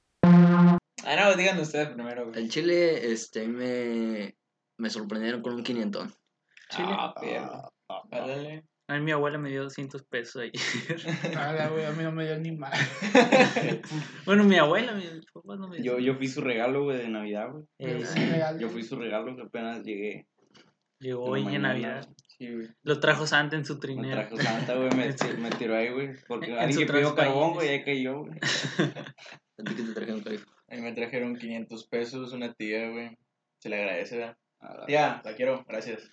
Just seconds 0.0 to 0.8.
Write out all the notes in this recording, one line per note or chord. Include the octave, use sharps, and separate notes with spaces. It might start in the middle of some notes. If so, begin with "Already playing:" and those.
F3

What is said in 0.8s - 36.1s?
Ah, no, digan ustedes primero, güey. El Chile, este, me, me sorprendieron con un quinientón. Chile. Ah, perro. Dale. A mí mi abuela me dio 200 pesos ahí. Ah, la güey, a mí no me dio ni mal. bueno, mi abuela, papás no me Yo, yo fui su regalo, güey, de Navidad, güey. Eh, Sí. Yo fui su regalo que apenas llegué. llegó hoy en. Navidad. Sí, güey. Lo trajo Santa en su Me trineo. trajo Santa, güey, me, me tiró ahí, güey. Porque En alguien pidió carbón, güey, ahí cayó, güey. ¿A ti qué te trajeron? A mí me trajeron 500 pesos una tía, güey. Se le agradece, ¿verdad? A la- Tía, la quiero, gracias.